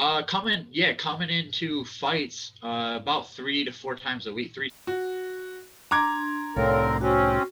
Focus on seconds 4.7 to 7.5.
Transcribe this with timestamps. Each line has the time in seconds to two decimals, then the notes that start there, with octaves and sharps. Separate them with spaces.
4.87 F#4
5.91 D4 A#5 C6 D6 G#6
6.56 C2 A2 D3 C4 A4 A#4 C#5 F5
7.01 C4 C#4 F#4